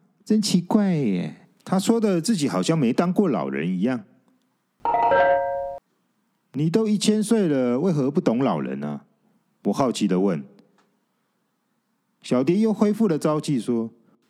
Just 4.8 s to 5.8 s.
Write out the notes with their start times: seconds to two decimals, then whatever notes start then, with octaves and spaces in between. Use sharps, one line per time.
4.85 A#5
4.94 F5
5.03 A#5
5.11 C#5
5.20 F5